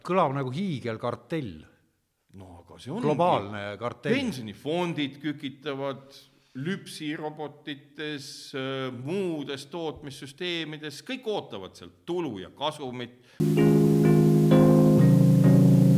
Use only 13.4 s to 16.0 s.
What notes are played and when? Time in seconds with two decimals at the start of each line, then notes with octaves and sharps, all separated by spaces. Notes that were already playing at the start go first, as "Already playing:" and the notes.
Already playing: D#3 G#3 C#4 F4 F#4
13.57 D#3 G#3 C#4 F4 G#4
14.04 D#3 G#3 C4 F4
14.51 D#3 G#3 C4 F4 C5
14.98 C3 D#3 F#3 C#4
15.44 C3 D#3 F#3 C#4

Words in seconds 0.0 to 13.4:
kõlab nagu hiigelkartell. no aga see on globaalne kartell. pensionifondid kükitavad lüpsirobotites, muudes tootmissüsteemides, kõik ootavad sealt tulu ja kasumit,